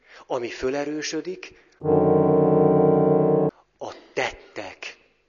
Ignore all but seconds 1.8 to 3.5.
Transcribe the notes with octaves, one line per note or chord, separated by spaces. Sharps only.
F#2 D3 D#3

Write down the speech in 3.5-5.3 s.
a tettek.